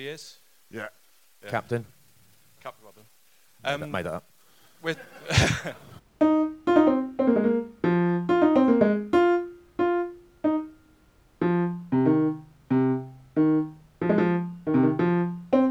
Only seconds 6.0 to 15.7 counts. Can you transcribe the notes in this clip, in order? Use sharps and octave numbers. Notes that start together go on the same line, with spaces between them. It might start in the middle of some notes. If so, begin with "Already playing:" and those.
D#4
F4
D#4
C4
C4
A#3
G#3
A#3
F3
F4
D#4
C4
A#3
G#3
F4
F4
D#4
F3
C3
D#3
C3
D#3
F3
G#3
F3
D#3
C3
D#3
F3
C4